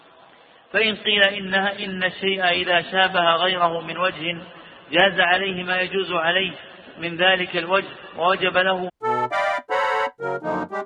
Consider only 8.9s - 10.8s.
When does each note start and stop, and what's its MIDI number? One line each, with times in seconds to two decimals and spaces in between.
9.03 9.25 47
9.03 9.25 69
9.32 9.58 74
9.32 9.58 75
9.32 9.58 77
9.32 9.58 79
9.32 9.58 83
9.32 9.58 86
9.70 10.06 69
9.70 10.06 72
9.70 10.06 73
9.70 10.06 78
9.70 10.06 82
9.70 10.06 83
10.21 10.36 49
10.21 10.36 54
10.21 10.36 70
10.43 10.63 42
10.43 10.63 50
10.43 10.63 53
10.43 10.63 58
10.43 10.63 63
10.71 10.81 55
10.71 10.81 56
10.71 10.81 67